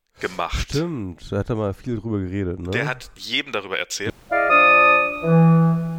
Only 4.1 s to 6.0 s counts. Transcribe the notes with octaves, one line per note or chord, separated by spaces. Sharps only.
E4 G#4 D5 D#5 F5
F3 D4 D5 D#6
E3